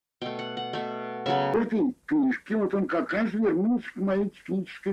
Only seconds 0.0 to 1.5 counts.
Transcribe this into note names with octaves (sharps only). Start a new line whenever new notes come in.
B2 A3 G5
F#5
F#5
B2 A3 E5
C#3 F#3 B3 E5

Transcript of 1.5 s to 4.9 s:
этой книжке вот он как раз вернулся к моей технической